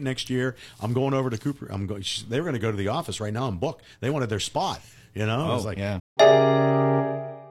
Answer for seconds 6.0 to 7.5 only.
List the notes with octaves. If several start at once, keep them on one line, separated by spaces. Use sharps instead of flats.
C#3 G4 G#4 A#4 D5 E5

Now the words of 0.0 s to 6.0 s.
next year? I'm going over to Cooper. I'm going." They were going to go to the office right now and book. They wanted their spot. You know, I was Oh, like, yeah.